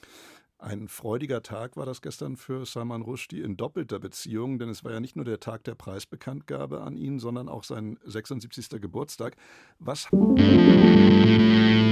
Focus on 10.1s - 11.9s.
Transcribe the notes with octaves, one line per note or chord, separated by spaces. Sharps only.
G3
A3
C4
G2 A3 D4
C4
F3 A3
F2
G3 C4
F2 F3 A3
G2
G2
A2
A2